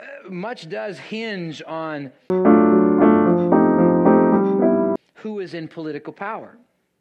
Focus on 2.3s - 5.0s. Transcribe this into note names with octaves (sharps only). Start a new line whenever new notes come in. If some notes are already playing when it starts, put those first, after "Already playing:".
Already playing: F#3
A3 D4 F4
F#3
A3 D4 F4
F3
A3 C4 D#4 G4
F3
A3 C4 D#4 G4
G3
B3 E4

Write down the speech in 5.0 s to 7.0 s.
who is in political power.